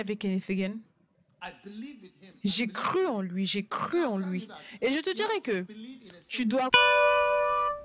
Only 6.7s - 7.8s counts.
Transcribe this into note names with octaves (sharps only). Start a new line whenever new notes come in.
B4 D5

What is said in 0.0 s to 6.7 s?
avec Kenneth j'ai cru en lui, j'ai cru en lui. Et je te dirais que tu dois